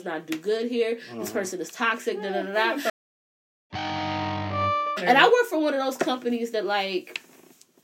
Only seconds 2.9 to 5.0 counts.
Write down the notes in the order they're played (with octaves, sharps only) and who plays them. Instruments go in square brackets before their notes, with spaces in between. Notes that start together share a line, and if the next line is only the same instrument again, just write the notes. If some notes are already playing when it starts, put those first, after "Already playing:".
[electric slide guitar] G2 F#5 G5 [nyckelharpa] D#4
[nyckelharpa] D5